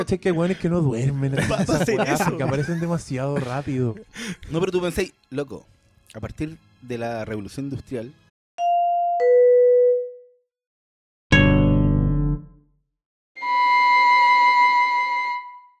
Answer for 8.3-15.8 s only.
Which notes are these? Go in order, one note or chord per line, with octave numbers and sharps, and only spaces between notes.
F5
B4
F1 G2 B2 D3 C#5
B5 C7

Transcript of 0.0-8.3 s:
cachai que hay weones que no duermen. en Va a esas hacer weas eso. porque aparecen demasiado rápido. No, pero tú pensáis, loco, a partir de la revolución industrial,